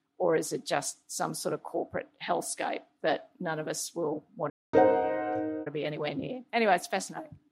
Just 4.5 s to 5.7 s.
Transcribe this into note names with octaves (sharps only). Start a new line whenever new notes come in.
D#4 A#4 C5 F#5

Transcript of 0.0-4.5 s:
Or is it just some sort of corporate hellscape that none of us will want